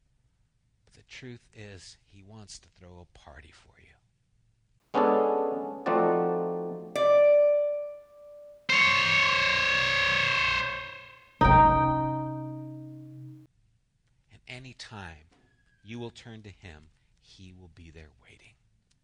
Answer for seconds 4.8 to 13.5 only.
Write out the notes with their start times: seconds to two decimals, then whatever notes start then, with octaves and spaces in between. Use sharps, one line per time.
4.94 G#3 B3 C#4 D4 G#4 A4
5.86 F3 A3 C4 D#4 F#4 D5
6.95 D5
8.70 C5 C#5
11.41 C3 C#4 D#4 G5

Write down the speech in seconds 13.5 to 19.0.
And any time you will turn to Him, He will be there waiting.